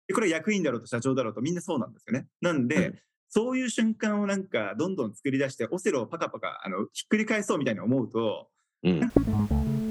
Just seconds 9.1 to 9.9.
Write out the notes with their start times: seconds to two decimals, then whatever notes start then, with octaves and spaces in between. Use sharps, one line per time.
9.16 A1 C#4
9.27 A3
9.33 G#2
9.39 G#3
9.50 C#2 A3
9.67 C#3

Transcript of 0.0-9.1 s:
で、これは役員だろうと社長だろうとみんなそうなんですよね。なんで、うんそういう瞬間をなんかどんどん作り出して、オセロをパカパカ、あの、ひっくり返そうみたいに思うと、うんなん。